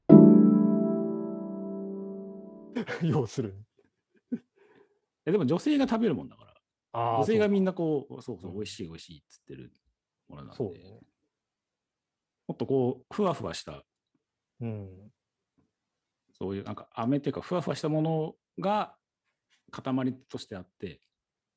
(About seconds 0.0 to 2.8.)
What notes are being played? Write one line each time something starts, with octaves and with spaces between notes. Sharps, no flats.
E3 F#3 G3 A3 D4 E4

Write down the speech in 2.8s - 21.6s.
要するに。えでも女性が食べるもんだから、あ女性がみんなこう、そうそう、うん美味しい美味しいっつってるものなんそうで、ね。もっとこう、ふわふわした、うん。そういうなんか飴っていうか、ふわふわしたものが塊としてあって、